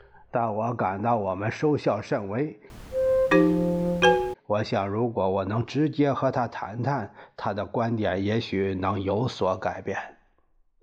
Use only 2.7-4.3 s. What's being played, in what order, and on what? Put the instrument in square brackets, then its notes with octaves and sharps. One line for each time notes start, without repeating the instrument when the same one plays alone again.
[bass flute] C5
[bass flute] F3 [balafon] D#4 G4 C5
[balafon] F#4 B4 G#5